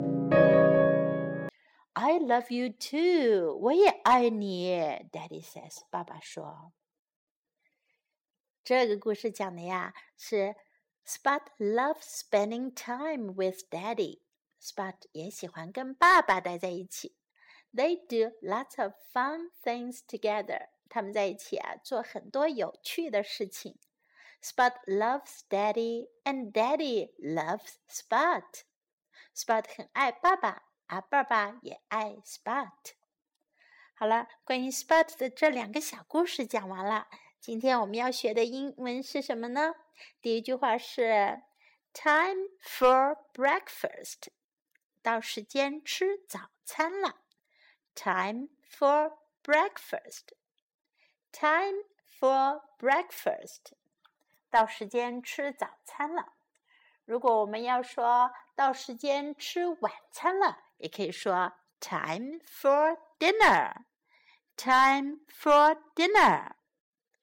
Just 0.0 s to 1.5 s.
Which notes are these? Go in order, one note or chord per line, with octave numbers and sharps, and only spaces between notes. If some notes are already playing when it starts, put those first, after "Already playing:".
Already playing: C#3 E3 G3
C#3 E3 G3 C#5 D#5
C#5 D#5
C#5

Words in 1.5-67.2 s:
I love you too. 我也爱你。Daddy says. 爸爸说。这个故事讲的呀是 Spot loves spending time with Daddy. Spot 也喜欢跟爸爸待在一起。They do lots of fun things together. 他们在一起啊，做很多有趣的事情。Spot loves Daddy, and Daddy loves Spot. Spot 很爱爸爸，而爸爸也爱 Spot。好了，关于 Spot 的这两个小故事讲完了。今天我们要学的英文是什么呢？第一句话是 "Time for breakfast"，到时间吃早餐了。Time for breakfast. Time for breakfast. 到时间吃早餐了。如果我们要说到时间吃晚餐了，也可以说 time for dinner. Time for dinner.